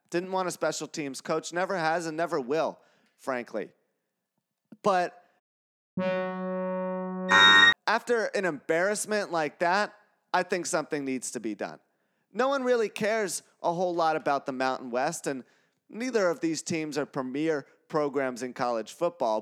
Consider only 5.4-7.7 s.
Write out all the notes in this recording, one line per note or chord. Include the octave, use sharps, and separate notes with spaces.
F#3
G2 A#6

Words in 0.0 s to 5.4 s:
Didn't want a special teams coach, never has and never will, frankly. But